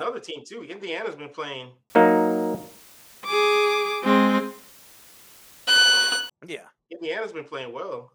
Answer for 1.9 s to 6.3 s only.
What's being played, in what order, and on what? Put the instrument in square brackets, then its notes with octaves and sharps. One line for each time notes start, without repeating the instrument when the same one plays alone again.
[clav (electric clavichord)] F#3 A#3 D#4
[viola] G#4 D6
G#3 C4
[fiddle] F#6